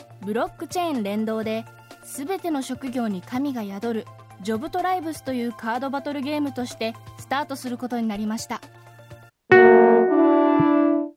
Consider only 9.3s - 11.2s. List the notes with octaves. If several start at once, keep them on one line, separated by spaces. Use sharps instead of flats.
F#2 A3 A#3 F#4
D4 E4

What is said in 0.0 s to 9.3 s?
ブロックチェーン連動で、全ての職業に神が宿る、ジョブトライブスというカードバトルゲームとしてスタートすることになりました。